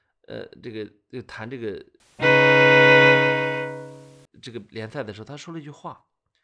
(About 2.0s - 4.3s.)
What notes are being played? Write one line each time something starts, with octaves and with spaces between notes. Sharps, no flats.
C#3 D#4 B4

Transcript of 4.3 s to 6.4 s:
这个联赛的时候，他说了一句话，